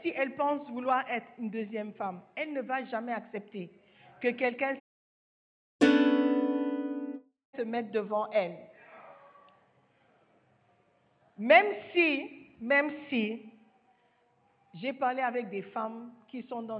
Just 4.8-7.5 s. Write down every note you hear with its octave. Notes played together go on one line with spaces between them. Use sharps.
B3 C#4 D4 A4 C#5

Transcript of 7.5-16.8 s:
se mette devant elle. Même si, même si, j'ai parlé avec des femmes qui sont dans